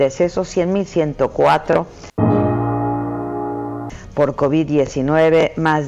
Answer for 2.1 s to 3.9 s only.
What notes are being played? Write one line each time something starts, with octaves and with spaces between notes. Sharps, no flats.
A#1 A#2 G#3 D#5